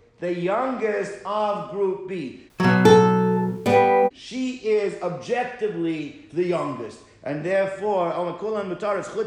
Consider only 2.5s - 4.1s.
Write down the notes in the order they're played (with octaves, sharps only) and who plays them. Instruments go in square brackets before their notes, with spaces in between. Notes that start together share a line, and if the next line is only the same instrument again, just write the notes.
[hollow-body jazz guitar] B2 F#3
[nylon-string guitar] A4
G3 B3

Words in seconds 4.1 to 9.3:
She is objectively the youngest. And therefore,